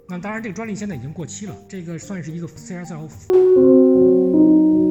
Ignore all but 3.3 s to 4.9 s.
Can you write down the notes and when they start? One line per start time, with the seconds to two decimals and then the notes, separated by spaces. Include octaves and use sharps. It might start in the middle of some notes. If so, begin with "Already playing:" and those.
Already playing: F#4
3.56 C4
3.95 F#3
4.33 D#4
4.72 F#3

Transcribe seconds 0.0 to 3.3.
那当然，这个专利现在已经过期了。这个算是一个 CSL